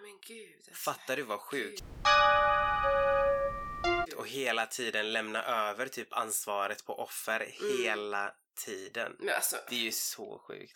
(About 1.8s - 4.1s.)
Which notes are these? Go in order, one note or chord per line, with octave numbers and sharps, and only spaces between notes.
D5 G#5 D6 D#6 F#6 A#6 D7
C#5
F4 F5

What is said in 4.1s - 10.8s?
Gud. Och hela tiden lämna över typ ansvaret på offer hela tiden. Alltså, Det är ju så sjukt.